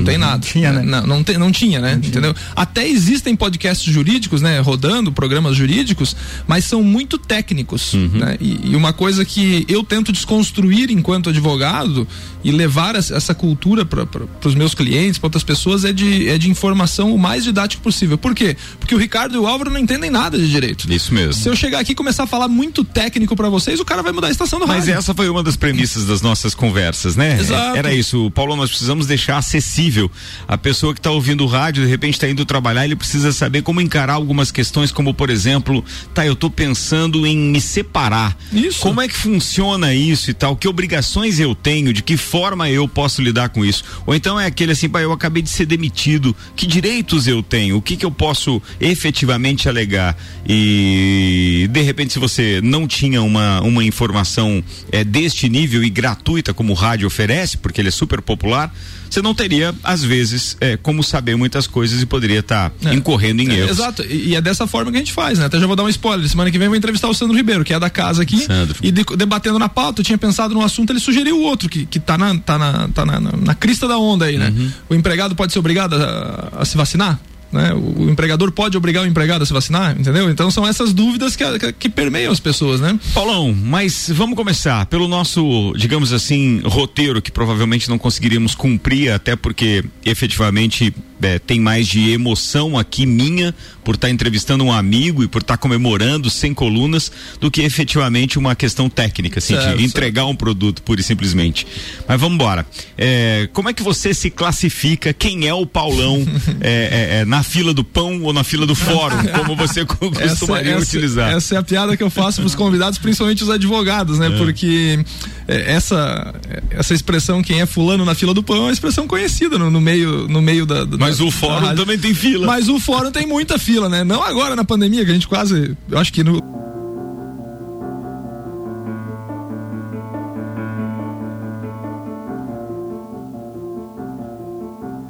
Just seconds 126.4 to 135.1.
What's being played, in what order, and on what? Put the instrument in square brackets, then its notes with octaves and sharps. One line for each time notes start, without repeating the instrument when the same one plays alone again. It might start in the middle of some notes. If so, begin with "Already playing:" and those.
Already playing: [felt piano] C2
A#2
F3
C2
C2
A#2
F3
C2
C2
A#2
F3
A2
A2
A3
D4
A2
A2
A3
D4
A2
A2
A3
D4
A2
A2
A3
D4
A3
C2
A#2
F3
A3
C2
A#2
F3
A3
C2
A#2
F3
A3
C2